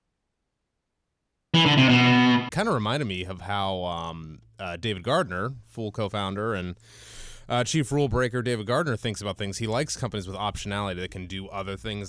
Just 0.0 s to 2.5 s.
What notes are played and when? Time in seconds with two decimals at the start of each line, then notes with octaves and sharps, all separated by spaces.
1.54 E3
1.66 D3
1.77 C3
1.89 B2